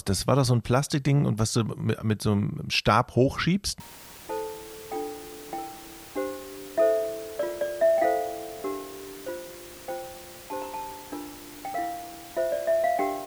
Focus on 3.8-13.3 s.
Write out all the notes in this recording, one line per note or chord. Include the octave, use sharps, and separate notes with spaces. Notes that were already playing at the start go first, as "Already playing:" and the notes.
Already playing: A#5
E4 A4 C5 A5
D4 F4 A4 G5
E4 G5
A#4
D4 G4 C5
E4 A4 C5 E5
F4 A#4 D5
D5
E5
G5
E4 A4 C5 F5
D4 G4 A#4
F4 C5
F4 C5 G5
D4 G4 C5 A5
A#5
A5
D4 F4 A#4
G5
E4 A#4 F5
F4 C5 E5
D5
E5
F5
D4 G4 A#4 G5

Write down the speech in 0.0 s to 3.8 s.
Das war doch so ein Plastikding und was du mit, mit so einem Stab hochschiebst,